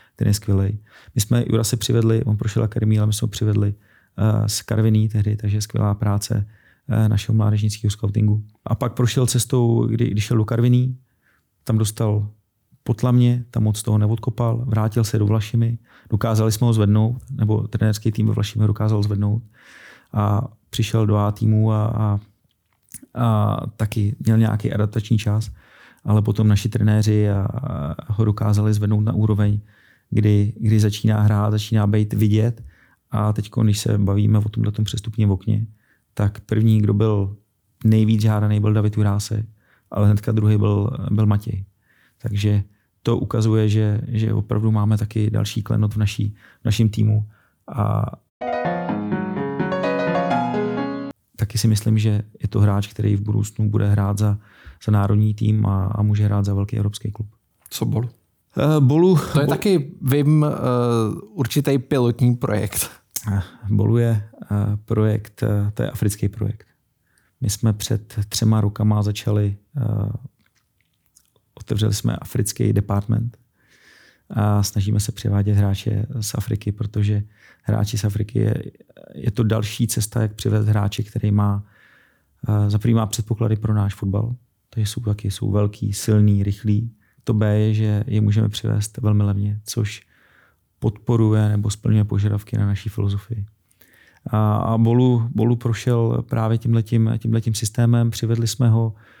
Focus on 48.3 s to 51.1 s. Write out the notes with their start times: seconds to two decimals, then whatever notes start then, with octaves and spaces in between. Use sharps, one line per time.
48.41 B3 D#5 F#5
48.47 F5
48.53 B4 D#5
48.65 F3 C#5 F5
48.89 G#2
49.12 F#3
49.36 C#3
49.60 F#3
49.72 C#5
49.83 C#4 B4 D#5
49.99 B4 D#5
50.07 F3
50.15 C#5 F5
50.30 B2 F5 G#5
50.54 G#3
50.77 C#4